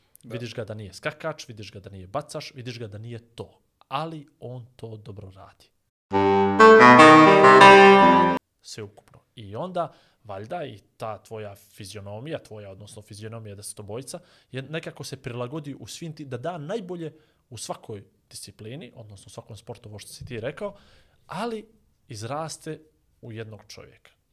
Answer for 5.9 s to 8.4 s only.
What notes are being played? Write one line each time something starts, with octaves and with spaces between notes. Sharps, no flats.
G2
A3
B2
D#3
G3
C3
G3
F2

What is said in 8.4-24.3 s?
Sve ukupno. I onda, valjda, i ta tvoja fizionomija, tvoja, odnosno fizionomija desetobojica, je nekako se prilagodi u svim ti, da da najbolje u svakoj disciplini, odnosno u svakom sportu, ovo što si ti rekao, ali izraste u jednog čovjeka